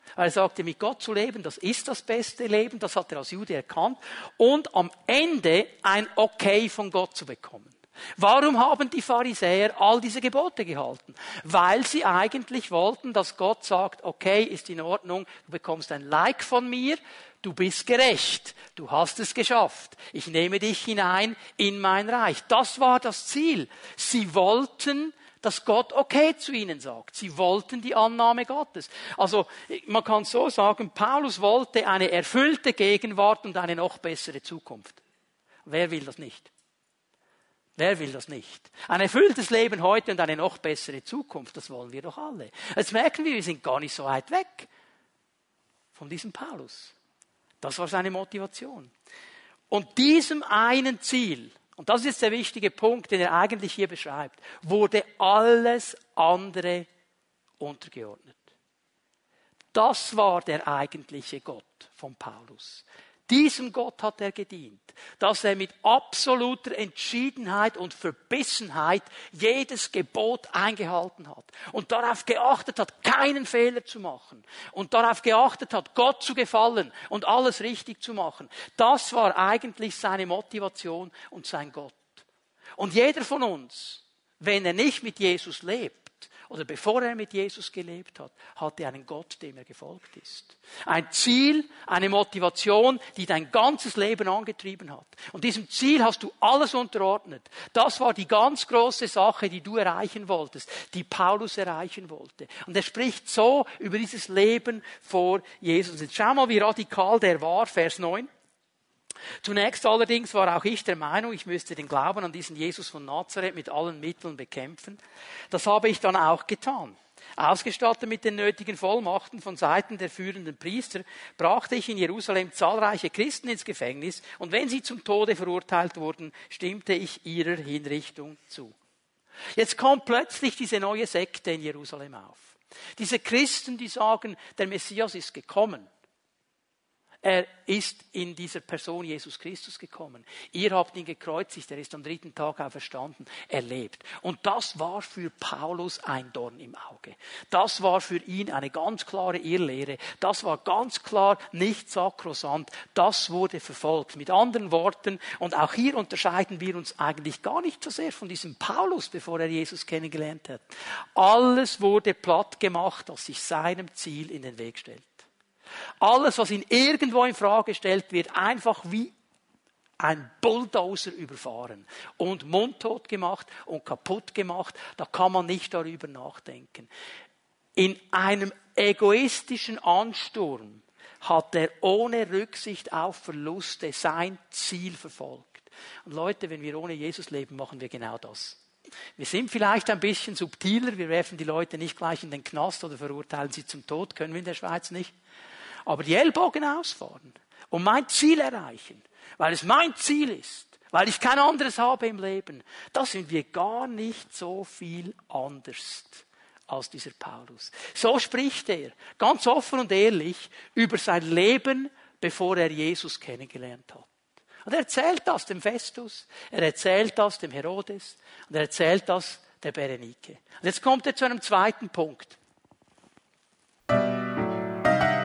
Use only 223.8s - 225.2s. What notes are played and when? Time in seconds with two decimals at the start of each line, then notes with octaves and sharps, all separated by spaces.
223.89 B2 G3 D5 E5
224.37 A2 F#3
224.84 C3 D#3 G3 D#5 F5
225.01 E5 F#5